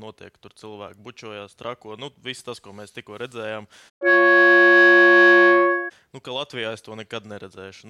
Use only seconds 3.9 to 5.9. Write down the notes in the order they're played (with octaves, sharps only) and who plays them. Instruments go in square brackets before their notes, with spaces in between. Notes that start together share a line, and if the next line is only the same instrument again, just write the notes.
[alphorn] F4 [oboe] C#5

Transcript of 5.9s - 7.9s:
nu, ka Latvijā es to nekad neredzēšu.